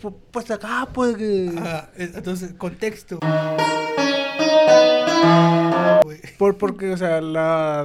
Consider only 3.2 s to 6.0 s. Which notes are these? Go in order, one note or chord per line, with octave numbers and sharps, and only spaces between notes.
D#3
A#4
C#4
D#4
B3
E4
E3
F2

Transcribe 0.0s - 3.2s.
pu- pues, acá, pues, que... Ajá, es- entonces, contexto,